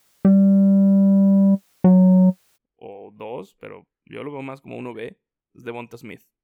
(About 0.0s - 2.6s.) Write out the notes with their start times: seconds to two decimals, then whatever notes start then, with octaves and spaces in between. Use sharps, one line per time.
0.25 G3
1.84 F#3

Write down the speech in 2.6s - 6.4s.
o dos, pero yo lo veo más como uno B, es Devonta Smith.